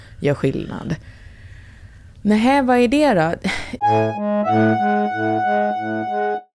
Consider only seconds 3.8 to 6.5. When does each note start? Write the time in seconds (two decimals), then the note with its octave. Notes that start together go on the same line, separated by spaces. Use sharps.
3.83 A2 G#5
4.15 G#3
4.44 E5
4.47 A2 F#5
4.79 G#3
5.12 A2
5.44 G#3
5.76 A2
6.08 G#3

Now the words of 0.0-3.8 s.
gör skillnad. Nej, vad är det då?